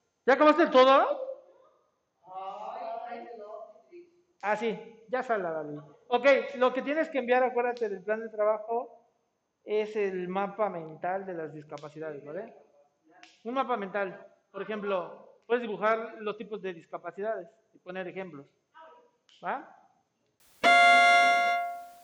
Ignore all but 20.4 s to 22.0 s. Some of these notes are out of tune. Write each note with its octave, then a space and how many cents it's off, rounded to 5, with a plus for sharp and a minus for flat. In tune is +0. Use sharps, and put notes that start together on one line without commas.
C#5 -10 F5 +0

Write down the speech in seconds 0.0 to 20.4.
¿Ya acabaste todo? Ah, sí, ya sale David. Ok, lo que tienes que enviar, acuérdate del plan de trabajo, es el mapa mental de las discapacidades, ¿vale? Un mapa mental. Por ejemplo, puedes dibujar los tipos de discapacidades y poner ejemplos. ¿Va?